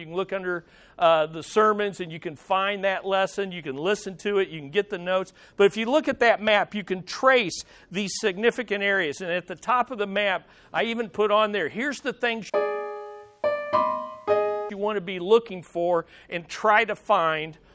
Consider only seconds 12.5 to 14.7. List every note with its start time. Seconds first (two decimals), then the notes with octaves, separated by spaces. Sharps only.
12.54 G#4 D5
13.44 D5
13.73 D#5 B5 C6 D6
14.27 G#4 D#5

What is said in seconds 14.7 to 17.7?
you want to be looking for and try to find